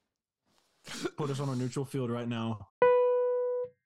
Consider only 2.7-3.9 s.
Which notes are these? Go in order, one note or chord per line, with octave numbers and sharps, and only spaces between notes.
B4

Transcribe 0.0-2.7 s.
Put us on a neutral field right now.